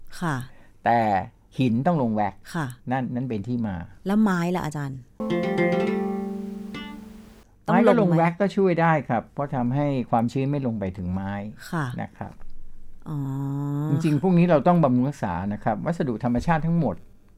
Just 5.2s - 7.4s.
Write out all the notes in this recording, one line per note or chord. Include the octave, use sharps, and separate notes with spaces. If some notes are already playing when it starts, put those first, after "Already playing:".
Already playing: A3 C4
F3
G3
F3
G3
A3
G3
D4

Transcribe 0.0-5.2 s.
ค่ะแต่หินต้องลงแว็กค่ะ นั่นนั่นเป็นที่มา แล้วไม้ล่ะอาจารย์